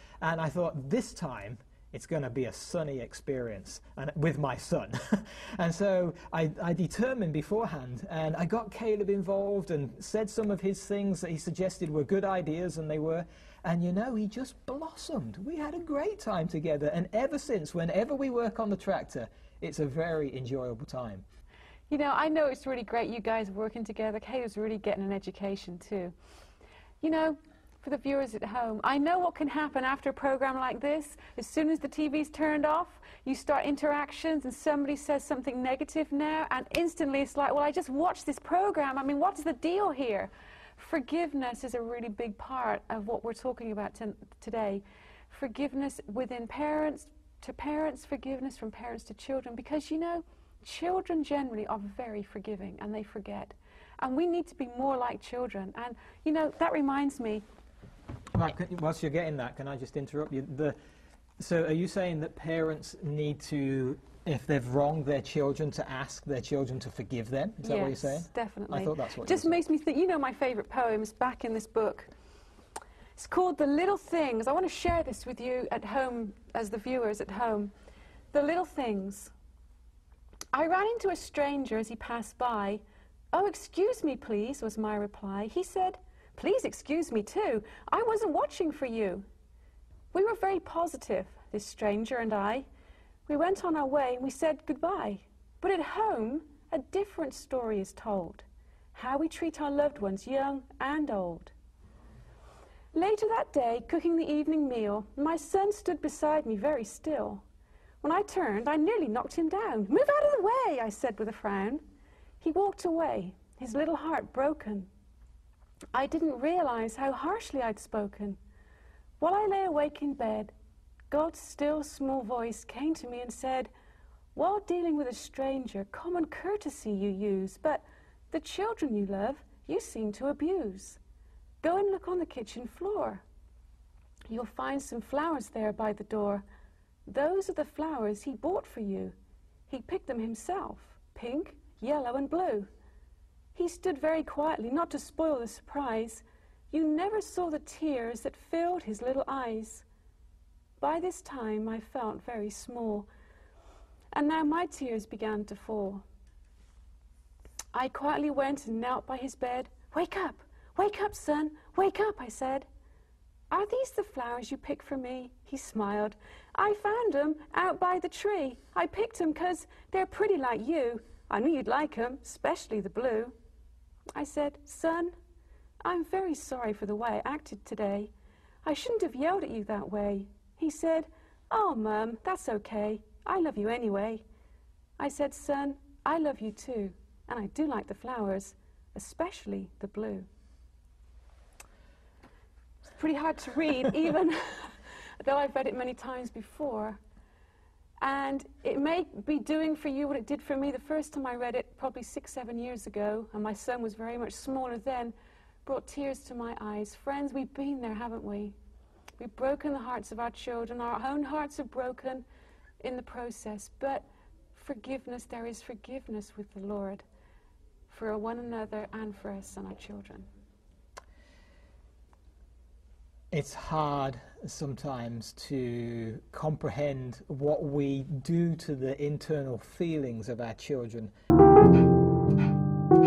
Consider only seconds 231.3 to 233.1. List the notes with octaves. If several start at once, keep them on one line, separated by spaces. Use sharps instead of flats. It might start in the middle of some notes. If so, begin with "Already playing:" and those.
Already playing: D#2 C#3 E3 E4 F4
G4
G#4
F2 C3 E3 G4
G2 D3
E3 F#4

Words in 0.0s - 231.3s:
And I thought, this time, it's going to be a sunny experience and with my son. and so I, I, determined beforehand, and I got Caleb involved and said some of his things that he suggested were good ideas, and they were. And you know, he just blossomed. We had a great time together, and ever since, whenever we work on the tractor, it's a very enjoyable time. You know, I know it's really great you guys working together. Caleb's really getting an education too. You know, for the viewers at home. I know what can happen after a program like this. As soon as the TV's turned off, you start interactions and somebody says something negative now, and instantly it's like, well, I just watched this program. I mean, what's the deal here? Forgiveness is a really big part of what we're talking about today. Forgiveness within parents, to parents, forgiveness from parents to children, because you know, children generally are very forgiving and they forget. And we need to be more like children. And, you know, that reminds me, Can, whilst you're getting that, can I just interrupt you? The, so, are you saying that parents need to, if they've wronged their children, to ask their children to forgive them? Is that what you're saying? definitely. I thought that's what. Just makes me think. You know, my favourite poem is back in this book. It's called "The Little Things." I want to share this with you at home, as the viewers at home. The little things. I ran into a stranger as he passed by. Oh, excuse me, please, was my reply. He said. Please excuse me too. I wasn't watching for you. We were very positive, this stranger and I. We went on our way and we said goodbye. But at home, a different story is told how we treat our loved ones, young and old. Later that day, cooking the evening meal, my son stood beside me very still. When I turned, I nearly knocked him down. Move out of the way, I said with a frown. He walked away, his little heart broken. I didn't realize how harshly I'd spoken. While I lay awake in bed, God's still small voice came to me and said, While dealing with a stranger, common courtesy you use, but the children you love, you seem to abuse. Go and look on the kitchen floor. You'll find some flowers there by the door. Those are the flowers he bought for you. He picked them himself, pink, yellow, and blue. He stood very quietly, not to spoil the surprise. You never saw the tears that filled his little eyes. By this time I felt very small, and now my tears began to fall. I quietly went and knelt by his bed. Wake up! Wake up, son! Wake up, I said. Are these the flowers you picked for me? He smiled. I found 'em out by the tree. I picked 'em 'cause they're pretty like you. I knew you'd like 'em, especially the blue. I said, Son, I'm very sorry for the way I acted today. I shouldn't have yelled at you that way. He said, Oh, Mum, that's okay. I love you anyway. I said, Son, I love you too, and I do like the flowers, especially the blue. It's pretty hard to read, even though I've read it many times before. And it may be doing for you what it did for me the first time I read it, probably six, seven years ago, and my son was very much smaller then, brought tears to my eyes. Friends, we've been there, haven't we? We've broken the hearts of our children. Our own hearts are broken in the process. But forgiveness, there is forgiveness with the Lord for one another and for us and our children. It's hard sometimes to comprehend what we do to the internal feelings of our children